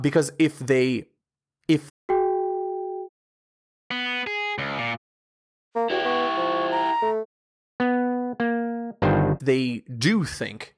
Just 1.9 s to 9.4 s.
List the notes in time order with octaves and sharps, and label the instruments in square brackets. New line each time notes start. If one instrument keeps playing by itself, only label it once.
[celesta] F#4 G#4 G5
[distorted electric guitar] B3
G#4
C#2
A#2
[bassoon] A#3
[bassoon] E2 [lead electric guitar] E4 G4 [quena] F#4
[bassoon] B3 [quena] C#6
[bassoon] F3
[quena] A#5
[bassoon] A3
[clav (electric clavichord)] B3
A#3
G1 G2 D#3 G3 F4 C5